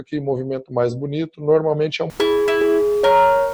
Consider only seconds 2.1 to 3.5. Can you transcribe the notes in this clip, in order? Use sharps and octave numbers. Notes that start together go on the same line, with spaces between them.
E4 G#4
E4
G#4
A#4 C#5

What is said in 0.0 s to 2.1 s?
que movimento mais bonito normalmente é um